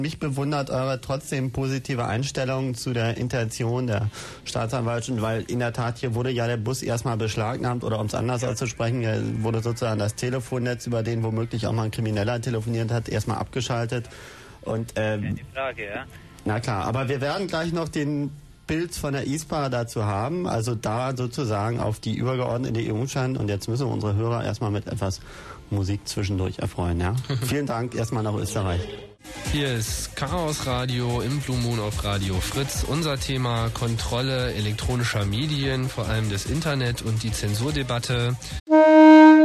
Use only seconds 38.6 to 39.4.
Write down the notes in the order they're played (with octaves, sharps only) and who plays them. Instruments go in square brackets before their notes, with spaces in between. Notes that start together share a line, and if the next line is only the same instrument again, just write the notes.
[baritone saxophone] D#4